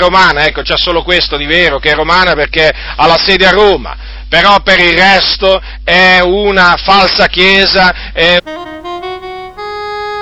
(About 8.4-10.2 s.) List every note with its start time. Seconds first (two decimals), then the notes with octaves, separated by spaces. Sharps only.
8.46 D#4
8.57 F4
8.66 D#4
8.84 F4
9.02 F#4
9.22 F#4
9.58 G#4